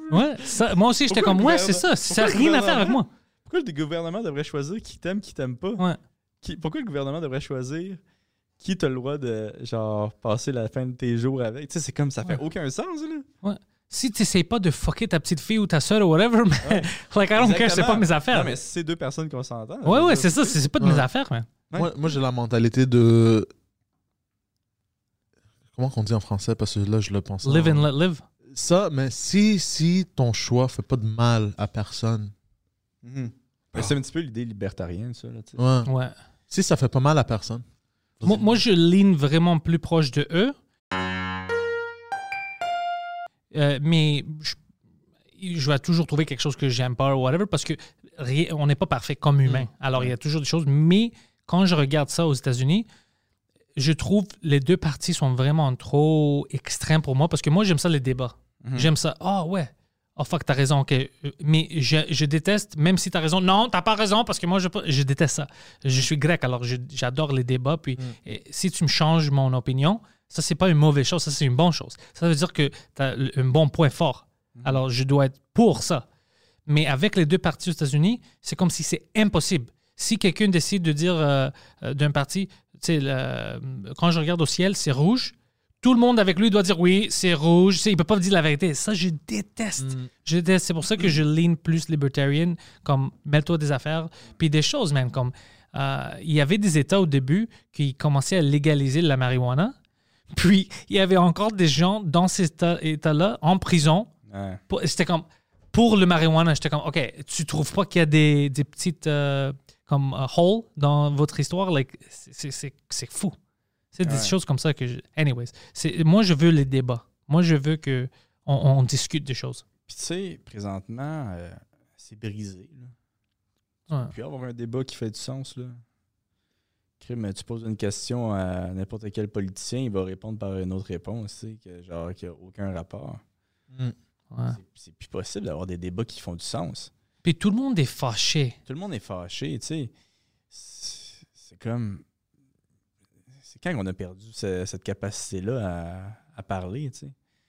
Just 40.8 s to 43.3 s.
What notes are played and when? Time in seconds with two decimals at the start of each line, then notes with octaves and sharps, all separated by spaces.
40.91 F#2
41.49 A#4
42.12 G5
42.32 D7
42.61 F5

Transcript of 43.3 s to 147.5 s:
euh, mais je, je vais toujours trouver quelque chose que j'aime pas ou whatever parce que on n'est pas parfait comme humain. Alors, il y a toujours des choses, mais quand je regarde ça aux États-Unis, je trouve les deux parties sont vraiment trop extrêmes pour moi parce que moi, j'aime ça les débats. J'aime ça. Ah ouais. Oh fuck, t'as raison, ok. Mais je, je déteste, même si t'as raison, non, t'as pas raison, parce que moi, je, je déteste ça. Je suis grec, alors j'adore les débats. Puis et si tu me changes mon opinion, ça, c'est pas une mauvaise chose, ça, c'est une bonne chose. Ça veut dire que t'as un bon point fort. Alors, je dois être pour ça. Mais avec les deux partis aux États-Unis, c'est comme si c'est impossible. Si quelqu'un décide de dire euh, euh, d'un parti, tu sais, le- quand je regarde au ciel, c'est rouge, tout le monde avec lui doit dire oui, c'est rouge, il peut pas dire la vérité. Ça, je déteste. Je déteste. C'est pour ça que je lean plus libertarian, comme mets-toi des affaires, puis des choses même, comme euh, il y avait des États au début qui commençaient à légaliser la marijuana, puis il y avait encore des gens dans ces États- États-là en prison Ouais. C'était comme pour le marijuana, j'étais comme OK, tu trouves pas qu'il y a des, des petites euh, comme euh, holes dans votre histoire? Like c'est- c'est c'est- c'est fou. C'est des choses comme ça que je, anyways, c'est moi je veux les débats. Moi je veux que on, on discute des choses. Puis tu sais, présentement, euh, c'est brisé. Là. Ouais. Puis avoir un débat qui fait du sens, là. Crime, tu poses une question à n'importe quel politicien, il va répondre par une autre réponse, tu sais, que, genre, qui n'a aucun rapport. Ouais. C'est- plus possible d'avoir des débats qui font du sens. Puis tout le monde est fâché. Tout le monde est fâché, tu sais. C'est comme. C'est quand on a perdu ce- cette capacité-là à, à parler, tu sais.